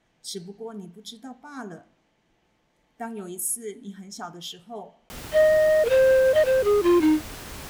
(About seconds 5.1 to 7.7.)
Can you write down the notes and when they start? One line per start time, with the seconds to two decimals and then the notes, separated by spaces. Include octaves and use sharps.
5.33 D#5
5.85 A#4
5.89 C5
6.34 D#5
6.45 C5
6.64 G#4
6.83 F4
7.01 D#4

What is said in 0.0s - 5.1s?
只不过你不知道罢了。”当有一次你很小的时候，